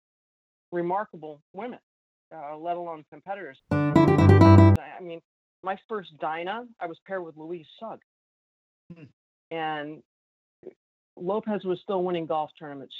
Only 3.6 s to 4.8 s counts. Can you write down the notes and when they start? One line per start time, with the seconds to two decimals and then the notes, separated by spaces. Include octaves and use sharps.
3.71 D3 D4
3.96 D3 E4
4.08 G4
4.18 G2 E4
4.29 G4
4.41 G2 E4
4.58 E4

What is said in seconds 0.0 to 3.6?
remarkable women, uh, let alone competitors.